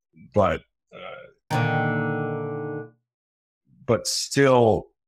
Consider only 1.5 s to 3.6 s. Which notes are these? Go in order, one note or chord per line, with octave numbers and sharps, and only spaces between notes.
A#2 D3 D#3